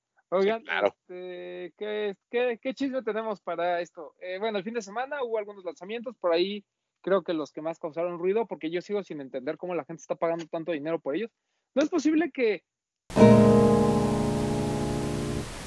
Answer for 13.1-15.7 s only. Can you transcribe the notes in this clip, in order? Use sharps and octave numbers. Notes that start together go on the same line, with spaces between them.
D2 A#2 D3 G#3 A#4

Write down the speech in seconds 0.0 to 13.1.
Oigan, claro. este, ¿qué, qué, qué chisme tenemos para esto? Eh, bueno, el fin de semana hubo algunos lanzamientos, por ahí creo que los que más causaron ruido, porque yo sigo sin entender cómo la gente está pagando tanto dinero por ellos. No es posible que